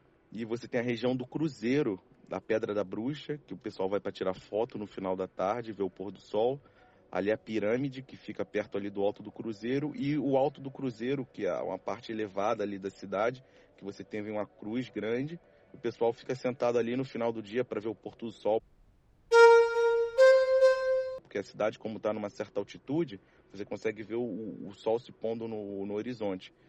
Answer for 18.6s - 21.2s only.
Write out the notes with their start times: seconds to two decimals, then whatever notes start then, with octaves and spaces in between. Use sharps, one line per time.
19.31 A#4
19.73 A#4
20.17 C5
20.60 C5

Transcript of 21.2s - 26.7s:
porque a cidade, como está numa certa altitude, você consegue ver o, o sol se pondo no, no horizonte.